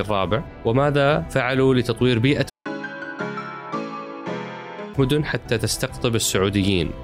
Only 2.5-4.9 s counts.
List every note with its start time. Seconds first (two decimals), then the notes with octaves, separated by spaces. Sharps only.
2.66 D#3 G#3 C#4 E4 F#6
2.84 G6
3.02 F#6
3.19 C#3 F3 G#3 F6
3.37 E6
3.72 E3 A3 C#4 D6
4.26 C3 F3 G#3 B3
4.78 G#3